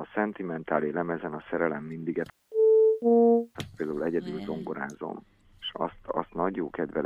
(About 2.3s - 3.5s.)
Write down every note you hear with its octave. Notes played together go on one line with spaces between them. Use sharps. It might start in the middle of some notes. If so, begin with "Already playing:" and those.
A4
A#3